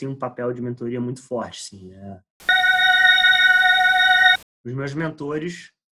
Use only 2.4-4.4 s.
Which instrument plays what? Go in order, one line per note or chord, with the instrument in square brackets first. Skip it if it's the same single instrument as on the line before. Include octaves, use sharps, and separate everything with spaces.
[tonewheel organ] F#5 A#6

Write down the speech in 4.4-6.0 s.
Os meus mentores